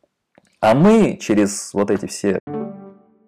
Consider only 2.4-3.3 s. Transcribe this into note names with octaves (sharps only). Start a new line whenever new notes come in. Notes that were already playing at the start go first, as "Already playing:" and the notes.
D3
A3
G3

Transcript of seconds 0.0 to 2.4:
А мы через вот эти все